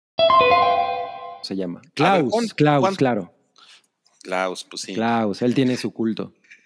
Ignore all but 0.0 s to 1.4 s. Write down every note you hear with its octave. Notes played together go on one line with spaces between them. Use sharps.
E5
C6
B4
F5
G5